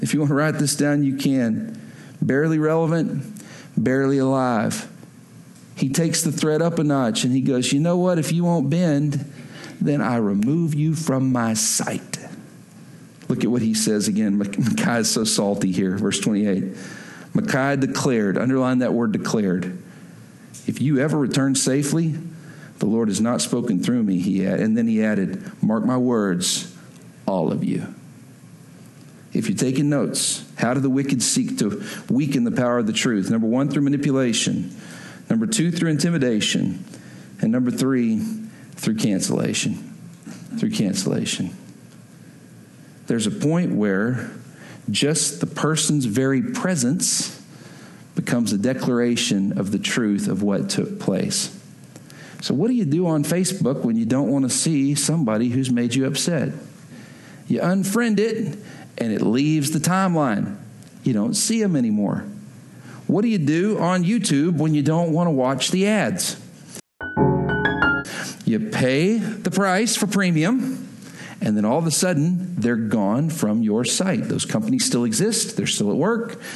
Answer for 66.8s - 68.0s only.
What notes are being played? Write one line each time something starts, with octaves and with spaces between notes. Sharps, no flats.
F#6
D#2 C#3 F#3
F#6
G#6
F6